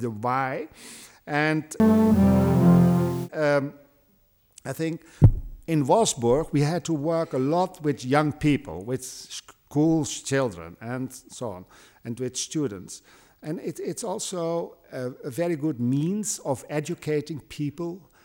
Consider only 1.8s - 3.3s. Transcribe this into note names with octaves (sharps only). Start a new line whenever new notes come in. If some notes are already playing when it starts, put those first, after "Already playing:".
Already playing: G2 A3
F2 C3 G3
F3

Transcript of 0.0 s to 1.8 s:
the why. And